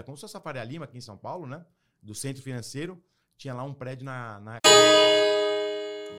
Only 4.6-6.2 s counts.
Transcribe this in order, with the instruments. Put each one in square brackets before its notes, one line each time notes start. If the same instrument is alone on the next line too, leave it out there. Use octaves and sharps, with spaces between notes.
[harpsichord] D#4 G#4 B5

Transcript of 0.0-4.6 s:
como se fosse a Faria Lima aqui em São Paulo, né? Do centro financeiro. Tinha lá um prédio na, na